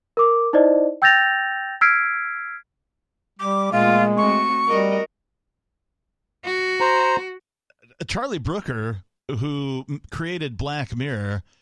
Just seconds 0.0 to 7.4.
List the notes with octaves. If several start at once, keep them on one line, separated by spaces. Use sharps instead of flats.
A#4 D6
D#4 E4 C5 D5 D#5
G5 E6 G6 A6 A#6 F7
E6 F6 G#6 B6 C7 D7
G3 D6
A#2 G#3 A3 F4
A3 C4 F#4 C#6
G3 F#4 A#4 D#5
F#4
C5 A#5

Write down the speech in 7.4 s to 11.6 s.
Charlie Brooker, who created Black Mirror,